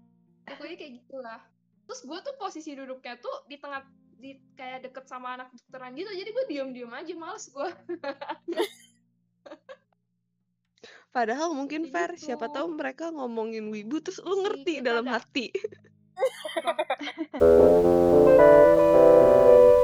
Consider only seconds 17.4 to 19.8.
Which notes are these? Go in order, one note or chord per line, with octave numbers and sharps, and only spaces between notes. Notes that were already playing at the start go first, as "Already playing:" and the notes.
Already playing: E2
F2
F2
D3
C5
E3 B4 D5
E3
B4 D5
C3
B2
B2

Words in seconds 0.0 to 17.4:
pokoknya kayak gitulah. Terus gue tuh posisi duduknya tuh di tengah di kayak deket sama anak dokteran gitu. Jadi gue diem diem aja males gue Padahal mungkin gitu. siapa tahu mereka ngomongin wibu terus lu ngerti Iya, dalam ada. hati.